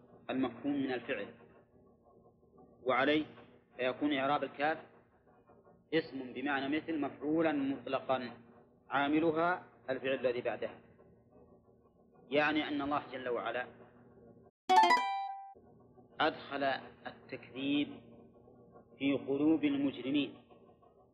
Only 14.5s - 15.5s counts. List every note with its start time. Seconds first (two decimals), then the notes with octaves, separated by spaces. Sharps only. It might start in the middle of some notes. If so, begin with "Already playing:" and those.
14.69 F#4
14.76 A5
14.83 F4
14.90 B5
14.97 G5